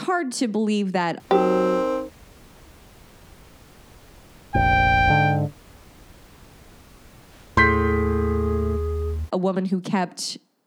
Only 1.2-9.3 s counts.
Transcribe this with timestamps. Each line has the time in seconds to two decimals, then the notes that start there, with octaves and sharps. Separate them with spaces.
1.31 F#3 C4 D#4 G4 A#4 C5
4.55 F1 A#1 G5
5.08 G#2 D3
7.57 D#2 A2 G#4 C6 G6 B6